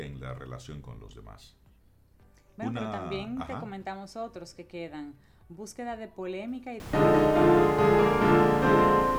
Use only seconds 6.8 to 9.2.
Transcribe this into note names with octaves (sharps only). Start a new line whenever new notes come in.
D3 F3 G#3 D#4 D#5
D#4 D#5
D3 F3 G#3 F4 F5
G#4
D3 F3 G#3 G#4
G#4
A#3 A#4
D3 F3 G#3
D3 F3 G#3 C4 C5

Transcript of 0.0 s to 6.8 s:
en la relación con los demás bueno, pero también te comentamos otros que quedan. Búsqueda de polémica y